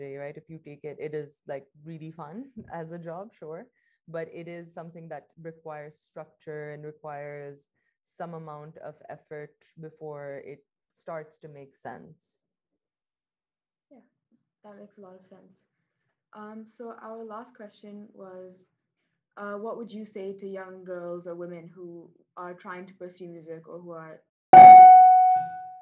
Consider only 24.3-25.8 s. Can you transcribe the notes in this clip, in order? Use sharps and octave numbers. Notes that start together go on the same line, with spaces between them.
F#5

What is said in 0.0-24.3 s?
day right? If you take it it is like really fun as a job sure but it is something that requires structure and requires some amount of effort before it starts to make sense that makes a lot of sense. Um, so our last question was, uh, what would you say to young girls or women who are trying to pursue music or who are